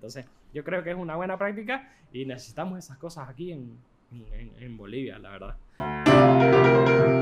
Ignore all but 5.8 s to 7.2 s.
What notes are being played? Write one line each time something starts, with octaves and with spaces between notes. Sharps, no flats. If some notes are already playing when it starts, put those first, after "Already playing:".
Already playing: D2
D2 C3 F3 D4
F4
F4
A#4
D2 C3 F3 G4
A#4
C5
A#4
C3 F3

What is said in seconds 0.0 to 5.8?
Entonces, yo creo que es una buena práctica y necesitamos esas cosas aquí en, en, Bolivia, la verdad.